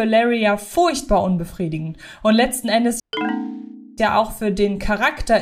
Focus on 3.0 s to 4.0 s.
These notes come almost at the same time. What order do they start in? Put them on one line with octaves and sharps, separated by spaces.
A4 D#4 A3 B3 C#4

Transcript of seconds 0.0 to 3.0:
Larry ja furchtbar unbefriedigend. Und letzten Endes